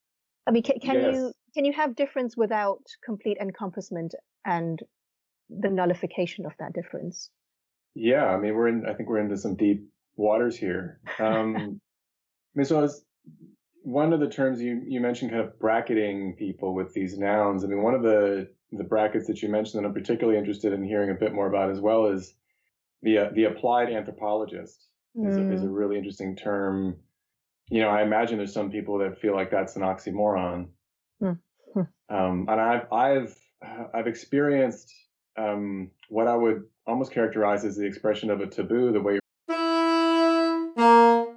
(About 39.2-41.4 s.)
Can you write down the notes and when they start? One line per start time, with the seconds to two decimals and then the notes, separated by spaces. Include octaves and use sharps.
39.49 E4
40.78 A#3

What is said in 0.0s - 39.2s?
I mean, can, can yes. you can you have difference without complete encompassment and the nullification of that difference? Yeah, I mean, we're in. I think we're into some deep waters here. Um, I mean, so I was, one of the terms you you mentioned, kind of bracketing people with these nouns. I mean, one of the the brackets that you mentioned that I'm particularly interested in hearing a bit more about as well is the uh, the applied anthropologist mm. is, a, is, a, mm. really interesting term. You know, I imagine there's some people that feel like that's an oxymoron, mm. um, and I've I've I've experienced um, what I would almost characterize as the expression of a taboo, the way you